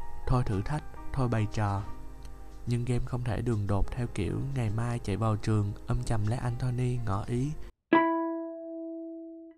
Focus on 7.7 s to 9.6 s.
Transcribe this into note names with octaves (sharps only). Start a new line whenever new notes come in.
E4 B5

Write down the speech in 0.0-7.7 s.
thôi thử thách, thôi bày trò. Nhưng game không thể đường đột theo kiểu ngày mai chạy vào trường âm chầm lấy Anthony ngỏ ý,